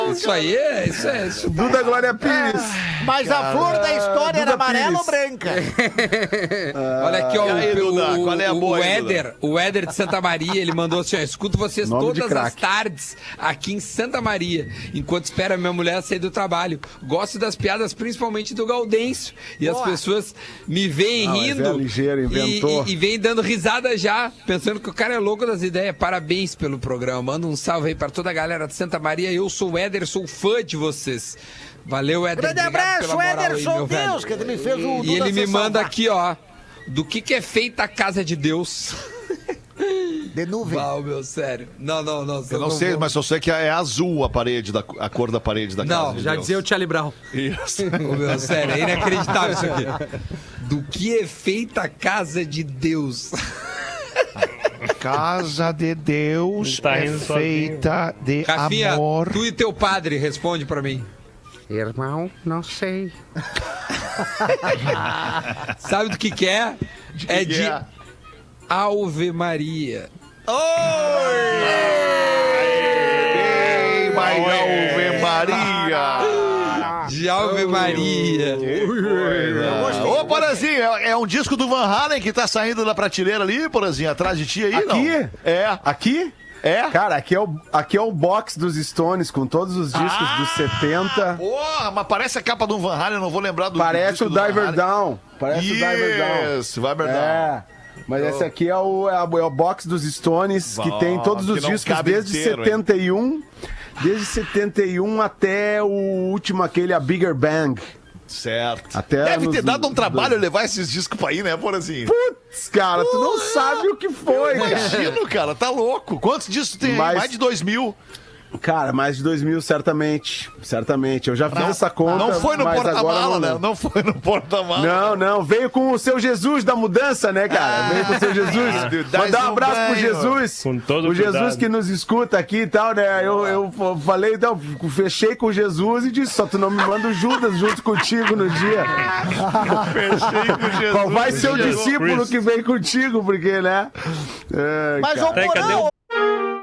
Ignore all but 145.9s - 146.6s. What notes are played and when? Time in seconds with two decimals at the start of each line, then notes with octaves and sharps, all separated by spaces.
146.10 A#4
146.14 A#3 G#4
146.34 G4